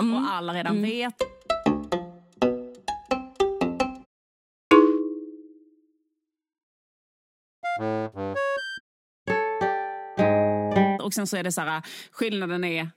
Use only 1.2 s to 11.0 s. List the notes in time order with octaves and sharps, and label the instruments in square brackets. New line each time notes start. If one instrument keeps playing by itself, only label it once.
[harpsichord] C5
E5
D2
F3
B2
G#5
C4
G4
F2
C4
[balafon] D#4 E4 G#4 B4 C6 C#6
[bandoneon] F5
A2
G2
C#5
G6
[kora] A4 C#5
G4 D5
G#2 G#3 G4
G3 D5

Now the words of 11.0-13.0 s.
Och sen så är det så här, skillnaden är...